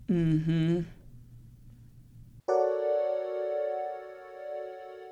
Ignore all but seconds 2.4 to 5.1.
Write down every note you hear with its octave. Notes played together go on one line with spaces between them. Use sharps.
F#4 A4 A#4 C#5 D5 F#5